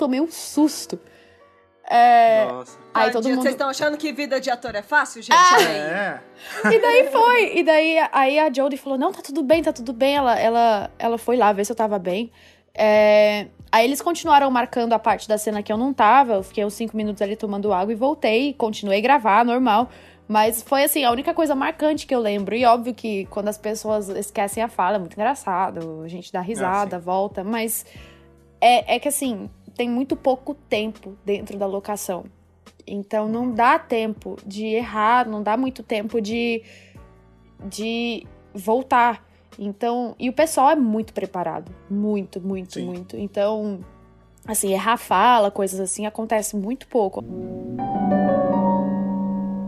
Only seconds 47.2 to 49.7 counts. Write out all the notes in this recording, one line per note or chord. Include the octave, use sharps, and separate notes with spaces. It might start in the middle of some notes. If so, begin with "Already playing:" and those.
Already playing: A#2
F#3
F#3
B2
C#3 G5
G3 F#5
C#3 D5
G3 C#5
G3
A#5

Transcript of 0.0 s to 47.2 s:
tomei um susto. É, Nossa. aí todo mundo... Vocês estão achando que vida de ator é fácil, gente? Ah! É. E daí foi. E daí aí a Jodie falou: Não, tá tudo bem, tá tudo bem. Ela, ela, ela foi lá ver se eu tava bem. É, Aí eles continuaram marcando a parte da cena que eu não tava. Eu fiquei uns cinco minutos ali tomando água e voltei. Continuei a gravar, normal. Mas foi assim, a única coisa marcante que eu lembro. E óbvio que quando as pessoas esquecem a fala, é muito engraçado. A gente dá risada, volta. Mas é, é que assim, tem muito pouco tempo dentro da locação. Então não dá tempo de errar, não dá muito tempo de, de voltar. Então, e o pessoal é muito preparado, muito, muito, Sim. muito. Então, assim, errar fala, coisas assim, acontece muito pouco.